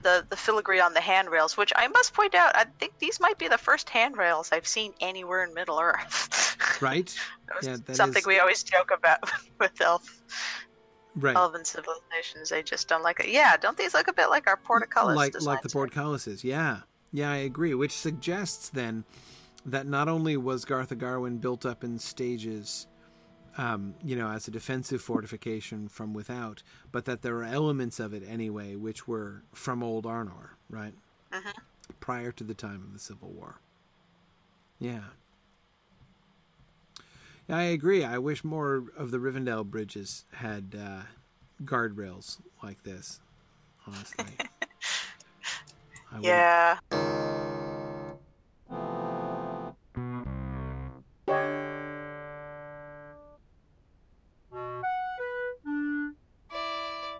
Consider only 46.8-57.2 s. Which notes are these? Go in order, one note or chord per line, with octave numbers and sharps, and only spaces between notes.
C#2 D#3
C3 E3 F3 A3 B3 C4
B2
C2
D3 G4 C#5 D#5
B2
F#5
B4
D4
E4 D5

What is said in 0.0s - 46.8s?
the, the filigree on the handrails, which I must point out, I think these might be the first handrails I've seen anywhere in Middle Earth. Right? Yeah, something is- we always joke about with elf, Right. elven civilizations. They just don't like it. Yeah, don't these look a bit like our portcullis like like the portcullises. Yeah. Yeah, I agree. Which suggests then that not only was Garth Agarwen built up in stages, um, you know, as a defensive fortification from without, but that there are elements of it anyway which were from old Arnor, right? Mhm. Prior to the time of the Civil War. Yeah. Yeah, I agree. I wish more of the Rivendell bridges had uh, guardrails like this. Honestly. I Yeah,